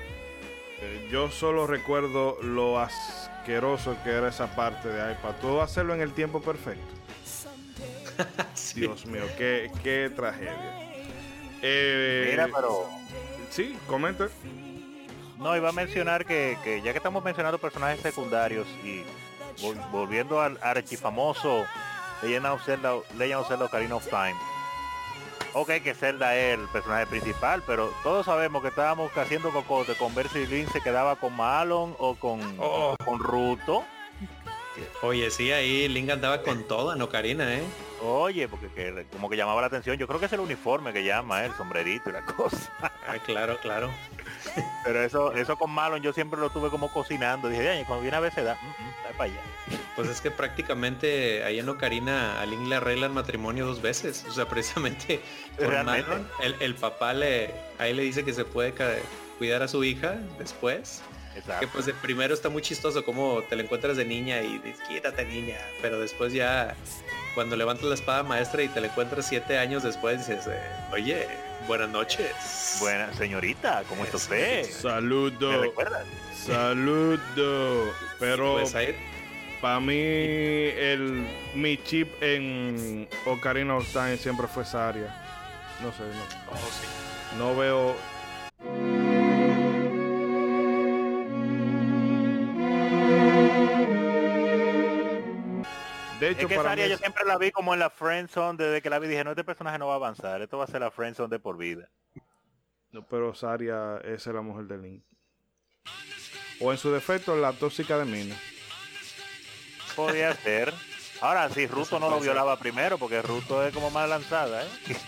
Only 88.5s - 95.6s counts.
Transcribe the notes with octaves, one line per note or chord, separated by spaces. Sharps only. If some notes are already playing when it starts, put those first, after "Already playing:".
C#3 G#3 B3 F4 B4
B3 F#4 C#5
B2 A#3 C#4
F3 B3 F4 B4
G#3 D#4 A#4
B2 F#3 A#3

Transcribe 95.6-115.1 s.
de hecho, es que Saria yo siempre la vi como en la friendzone desde que la vi dije, no, este personaje no va a avanzar, esto va a ser la friendzone de por vida. No, pero Saria es la mujer de Link. O en su defecto, la tóxica de Mina. Podría ser. Ahora, si Ruto no lo violaba primero, porque Ruto es como más lanzada, ¿eh?